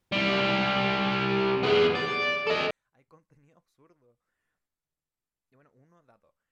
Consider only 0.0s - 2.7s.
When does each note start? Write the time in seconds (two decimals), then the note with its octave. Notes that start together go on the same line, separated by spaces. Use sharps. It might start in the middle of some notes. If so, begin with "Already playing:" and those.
0.12 C2 G3
1.63 B3 G#4
1.95 D5
2.47 A4 D#5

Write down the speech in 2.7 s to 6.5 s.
hay contenido absurdo. Y bueno, uno dato.